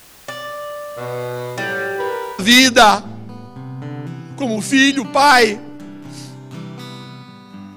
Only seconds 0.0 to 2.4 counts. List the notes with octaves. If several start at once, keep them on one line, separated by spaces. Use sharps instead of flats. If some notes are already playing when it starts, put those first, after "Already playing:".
D5
B2
A2 F#3 G3
A#4 B4